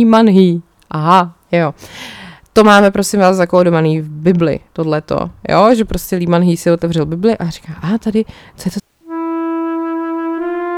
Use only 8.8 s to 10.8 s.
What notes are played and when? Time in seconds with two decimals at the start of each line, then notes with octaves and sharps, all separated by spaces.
9.03 E4
10.39 F4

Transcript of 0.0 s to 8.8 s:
Man-hee. Aha, Jo. To máme, prosím vás, zakódovaný v Bibli, tohleto, jo, že prostě Lehman Hee si otevřel Bibli a říká, a tady, co je to